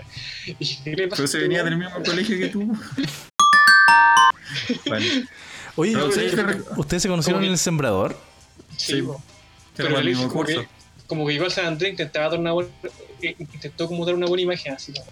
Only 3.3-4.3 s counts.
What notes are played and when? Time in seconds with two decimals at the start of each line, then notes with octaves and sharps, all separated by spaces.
3.40 D6
3.53 A6
3.67 G6
3.88 A#5
4.17 C6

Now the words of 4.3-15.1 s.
bueno, Oye, ¿ustedes, ¿sabes qué? ¿ustedes se conocieron en que- el sembrador? Sí, pero el mismo como que, como que llegó al San Andrés intentaba dar una buena, eh, intentó como dar una buena imagen, así